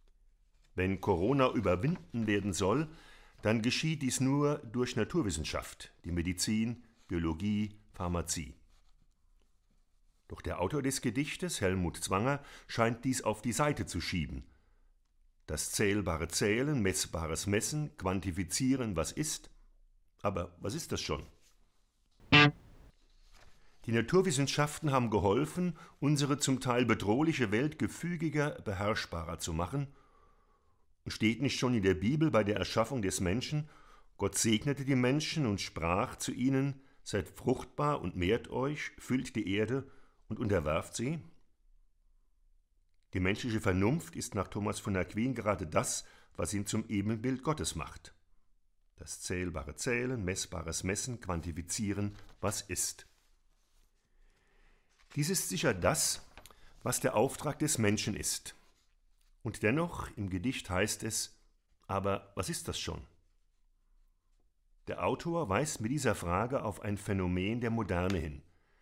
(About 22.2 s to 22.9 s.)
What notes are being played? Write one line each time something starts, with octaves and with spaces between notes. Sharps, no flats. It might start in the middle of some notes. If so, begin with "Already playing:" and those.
D3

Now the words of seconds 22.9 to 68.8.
Die Naturwissenschaften haben geholfen, unsere zum Teil bedrohliche Welt gefügiger, beherrschbarer zu machen– Steht nicht schon in der Bibel bei der Erschaffung des Menschen, Gott segnete die Menschen und sprach zu ihnen, Seid fruchtbar und mehrt euch, füllt die Erde und unterwerft sie? Die menschliche Vernunft ist nach Thomas von Aquin gerade das, was ihn zum Ebenbild Gottes macht. Das zählbare Zählen, messbares Messen, Quantifizieren, was ist. Dies ist sicher das, was der Auftrag des Menschen ist. Und dennoch im Gedicht heißt es, aber was ist das schon? Der Autor weist mit dieser Frage auf ein Phänomen der Moderne hin,